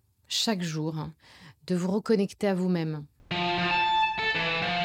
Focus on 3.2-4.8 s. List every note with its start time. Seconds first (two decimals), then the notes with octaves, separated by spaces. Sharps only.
3.31 F3
3.58 F3
3.71 A5
4.19 A4
4.35 E3
4.62 F3